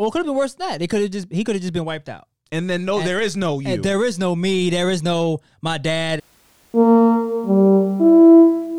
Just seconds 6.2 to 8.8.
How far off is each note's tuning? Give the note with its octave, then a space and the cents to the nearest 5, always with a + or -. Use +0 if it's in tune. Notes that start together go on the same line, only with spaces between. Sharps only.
A#3 -25
G3 -15
E4 +10